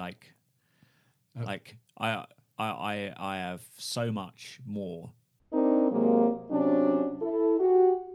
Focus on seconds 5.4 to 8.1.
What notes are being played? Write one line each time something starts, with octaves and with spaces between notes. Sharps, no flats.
C4 D4 D#4 A#4
C3 F#3 G#3 A#3
C3 F#3 C#4 D4
E4 A4
F#4 G4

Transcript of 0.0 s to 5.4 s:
Like, Uh, like I, I, I, I have so much more